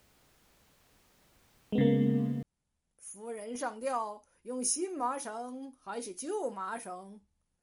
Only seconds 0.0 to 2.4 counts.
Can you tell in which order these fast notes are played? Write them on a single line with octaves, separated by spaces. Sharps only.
G#3 B3 C#3 A#3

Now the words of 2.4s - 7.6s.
：“夫人上吊，用新麻绳还是旧麻绳？”